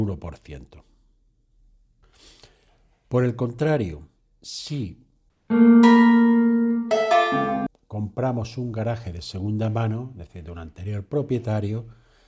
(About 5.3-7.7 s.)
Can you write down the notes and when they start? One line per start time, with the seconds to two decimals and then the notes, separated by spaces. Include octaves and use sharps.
5.50 A3 A#3
5.83 A#4 B5
6.91 A4 E5
7.11 F4 A4 D6
7.32 C#2 C4